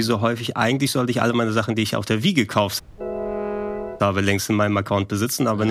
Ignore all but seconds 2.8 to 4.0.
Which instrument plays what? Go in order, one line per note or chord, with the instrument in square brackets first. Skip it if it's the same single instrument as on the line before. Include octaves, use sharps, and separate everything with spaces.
[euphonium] G#3 [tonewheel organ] F#4 B4 E5